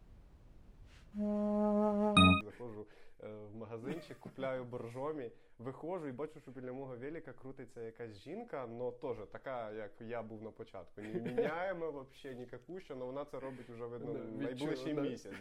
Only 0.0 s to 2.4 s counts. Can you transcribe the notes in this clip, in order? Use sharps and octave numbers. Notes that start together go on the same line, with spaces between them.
G#3
F#2 D#6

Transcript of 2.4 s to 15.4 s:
заходжу е, в магазинчик, купляю боржомі, виходжу і бачу, що біля мого велика крутиться якась жінка, але теж така, як я був на початку. Не міняємо взагалі ніякуща, але вона це робить вже видно Вона найближчий відчула, місяць.